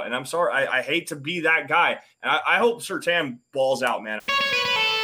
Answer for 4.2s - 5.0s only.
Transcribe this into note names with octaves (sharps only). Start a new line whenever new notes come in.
C#5
C#5
B4
B4
A4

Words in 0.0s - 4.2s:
And I'm sorry, I, I hate to be that guy. And I, I hope Surtain balls out, man.